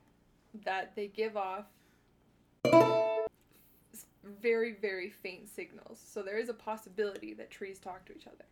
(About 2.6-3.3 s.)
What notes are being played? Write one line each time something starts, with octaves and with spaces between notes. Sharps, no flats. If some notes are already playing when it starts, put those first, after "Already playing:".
D5
E4
A4